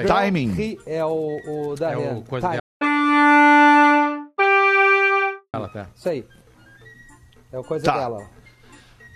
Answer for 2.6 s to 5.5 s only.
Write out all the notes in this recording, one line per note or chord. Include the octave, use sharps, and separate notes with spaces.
D4
G4